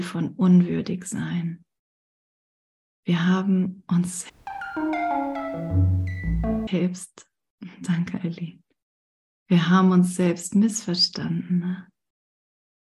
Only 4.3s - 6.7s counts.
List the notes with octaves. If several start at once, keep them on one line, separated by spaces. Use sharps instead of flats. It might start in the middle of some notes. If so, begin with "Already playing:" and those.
G5
F6
D#4
F5
C#4
E5
E3
F#2
B6
A1
A3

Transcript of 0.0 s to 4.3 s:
von unwürdig sein. Wir haben uns